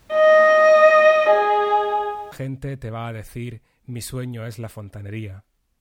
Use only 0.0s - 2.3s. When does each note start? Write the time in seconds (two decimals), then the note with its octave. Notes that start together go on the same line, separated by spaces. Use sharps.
0.14 D#5
1.30 G#4